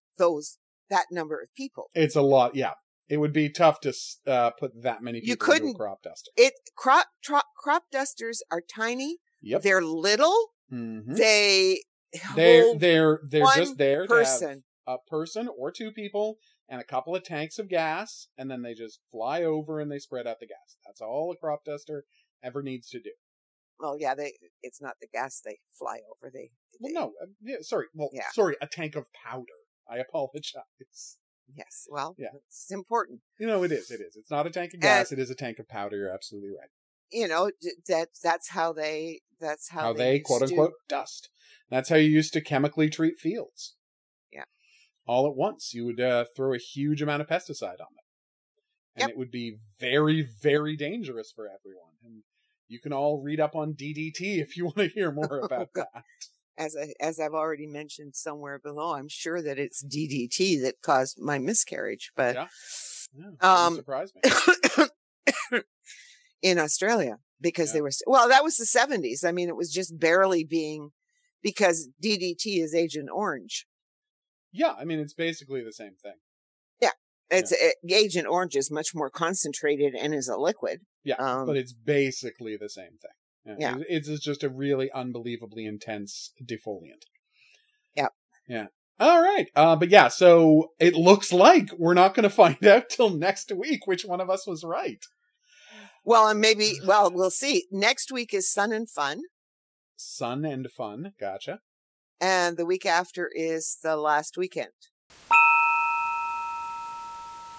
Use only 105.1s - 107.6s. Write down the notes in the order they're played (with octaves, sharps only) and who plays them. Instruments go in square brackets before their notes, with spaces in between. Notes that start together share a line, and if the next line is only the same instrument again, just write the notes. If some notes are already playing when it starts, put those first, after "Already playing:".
[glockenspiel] A#5 E6 D#7 E7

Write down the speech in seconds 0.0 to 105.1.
those that number of people. It's a lot. Yeah, it would be tough to uh, put that many people You couldn't- a crop duster. It crop tro- crop dusters are tiny. Yep. They're little. Mhm. They They're they're they're just there person. a person or two people and a couple of tanks of gas, and then they just fly over and they spread out the gas. That's all a crop duster ever needs to do. Well, yeah, they. It's not the gas they fly over. They. Well, no, uh, yeah, sorry. Well, Yeah. sorry, a tank of powder. I apologize. Yes. Well. Yeah. It's important. You know, it is. It is. It's not a tank of gas. it is a tank of powder. You're absolutely right. You know that. That's how they. That's how, How, they, used quote to- unquote dust. That's how you used to chemically treat fields. Yeah. All at once, you would uh, throw a huge amount of pesticide on them, and Yep. it would be very, very dangerous for everyone. And you can all read up on DDT if you want to hear more about Oh, that. As I, as I've already mentioned somewhere below, I'm sure that it's DDT that caused my miscarriage. But Yeah. Yeah, Um, in Australia because Yeah. they were well that was the 70s i mean it was just barely being because ddt is agent orange Yeah, I mean it's basically the same thing. Yeah, it's it, agent orange is much more concentrated and is a liquid Yeah, um, but it's basically the same thing. Yeah. It- It's, it's just a really unbelievably intense defoliant. Yep. Yeah. All right. Uh, but yeah, so it looks like we're not going to find out till next week which one of us was right. well and maybe well we'll see next week is sun and fun Sun and fun. Gotcha. and the week after is the last weekend